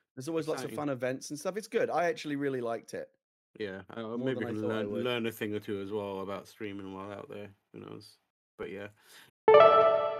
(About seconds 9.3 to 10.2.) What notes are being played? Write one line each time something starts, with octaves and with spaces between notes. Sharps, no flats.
A4
D5
E5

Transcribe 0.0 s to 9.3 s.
There's always lots of exciting. fun events and stuff. It's good. I actually really liked it. Yeah, I, More maybe than I I can thought I learn, would. learn a thing or two as well about streaming while out there. Who knows? But yeah.